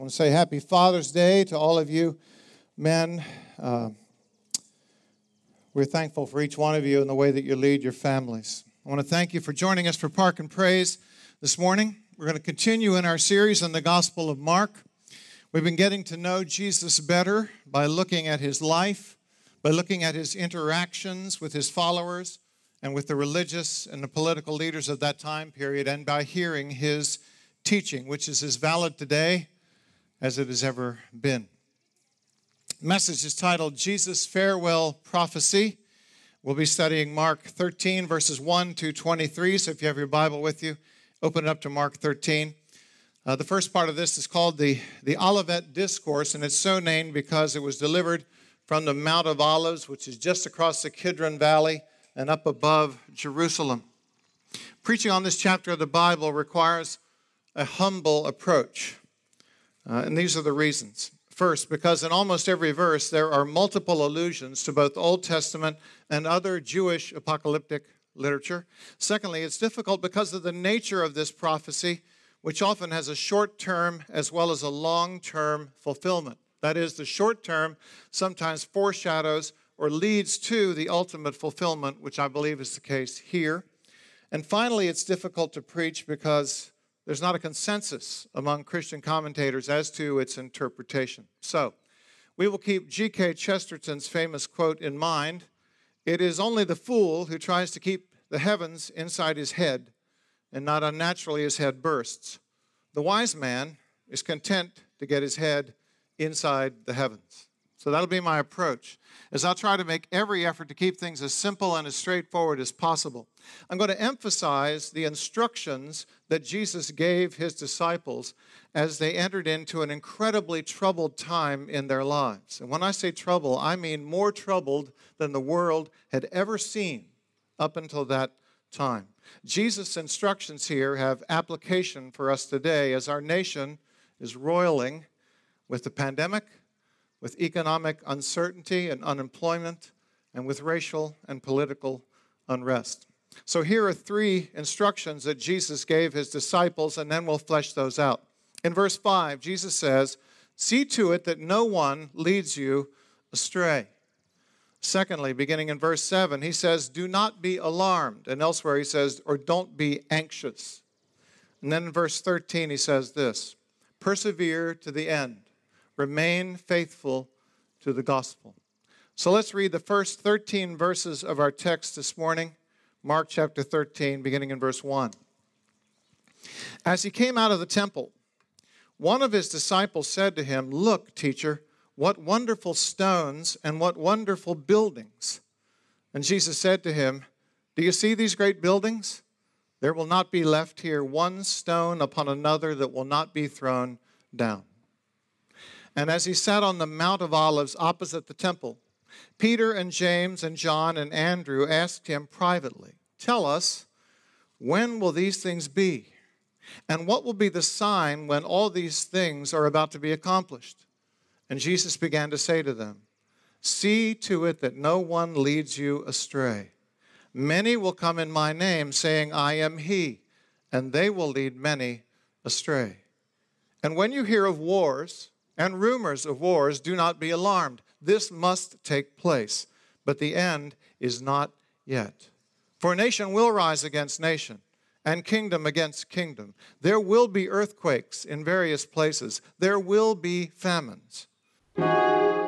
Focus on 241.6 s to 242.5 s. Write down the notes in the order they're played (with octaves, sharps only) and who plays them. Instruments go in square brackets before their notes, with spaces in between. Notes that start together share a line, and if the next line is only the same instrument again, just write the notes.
[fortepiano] F3 D#4 [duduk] F#4 [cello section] G#4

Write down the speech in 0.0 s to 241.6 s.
I want to say Happy Father's Day to all of you men. Uh, we're thankful for each one of you and the way that you lead your families. I want to thank you for joining us for Park and Praise this morning. We're going to continue in our series on the Gospel of Mark. We've been getting to know Jesus better by looking at his life, by looking at his interactions with his followers and with the religious and the political leaders of that time period, and by hearing his teaching, which is as valid today as it has ever been. The message is titled Jesus' Farewell Prophecy. We'll be studying Mark 13, verses 1 to 23. So if you have your Bible with you, open it up to Mark 13. Uh, the first part of this is called the, the Olivet Discourse, and it's so named because it was delivered from the Mount of Olives, which is just across the Kidron Valley and up above Jerusalem. Preaching on this chapter of the Bible requires a humble approach. Uh, and these are the reasons. First, because in almost every verse there are multiple allusions to both Old Testament and other Jewish apocalyptic literature. Secondly, it's difficult because of the nature of this prophecy, which often has a short term as well as a long term fulfillment. That is, the short term sometimes foreshadows or leads to the ultimate fulfillment, which I believe is the case here. And finally, it's difficult to preach because there's not a consensus among Christian commentators as to its interpretation. So, we will keep G.K. Chesterton's famous quote in mind It is only the fool who tries to keep the heavens inside his head, and not unnaturally his head bursts. The wise man is content to get his head inside the heavens. So that'll be my approach as I'll try to make every effort to keep things as simple and as straightforward as possible. I'm going to emphasize the instructions that Jesus gave his disciples as they entered into an incredibly troubled time in their lives. And when I say trouble, I mean more troubled than the world had ever seen up until that time. Jesus' instructions here have application for us today as our nation is roiling with the pandemic with economic uncertainty and unemployment, and with racial and political unrest. So, here are three instructions that Jesus gave his disciples, and then we'll flesh those out. In verse 5, Jesus says, See to it that no one leads you astray. Secondly, beginning in verse 7, he says, Do not be alarmed. And elsewhere he says, Or don't be anxious. And then in verse 13, he says this Persevere to the end remain faithful to the gospel. So let's read the first 13 verses of our text this morning, Mark chapter 13, beginning in verse 1. As he came out of the temple, one of his disciples said to him, Look, teacher, what wonderful stones and what wonderful buildings. And Jesus said to him, Do you see these great buildings? There will not be left here one stone upon another that will not be thrown down. And as he sat on the Mount of Olives opposite the temple, Peter and James and John and Andrew asked him privately, Tell us, when will these things be? And what will be the sign when all these things are about to be accomplished? And Jesus began to say to them, See to it that no one leads you astray. Many will come in my name, saying, I am he, and they will lead many astray. And when you hear of wars, and rumors of wars, do not be alarmed. This must take place, but the end is not yet. For nation will rise against nation, and kingdom against kingdom. There will be earthquakes in various places, there will be famines.